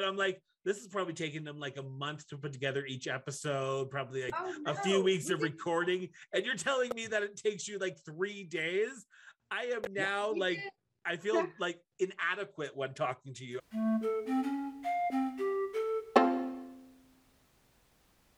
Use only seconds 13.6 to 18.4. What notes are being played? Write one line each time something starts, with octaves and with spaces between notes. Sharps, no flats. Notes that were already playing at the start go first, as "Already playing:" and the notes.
A3
A4
C4
C#4
F5
C4
G4
A4
C4 F4 A4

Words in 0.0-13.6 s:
I'm like, this is probably taking them like a month to put together each episode, probably like oh, no. a few weeks we of did. recording. And you're telling me that it takes you like three days. I am now like did. I feel like inadequate when talking to you.